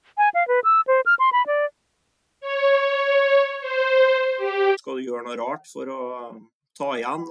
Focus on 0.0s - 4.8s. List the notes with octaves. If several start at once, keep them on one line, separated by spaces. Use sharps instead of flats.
G#5
F5
B4
E6
C5
F6
C6
B5
D5
C#5
C5
G4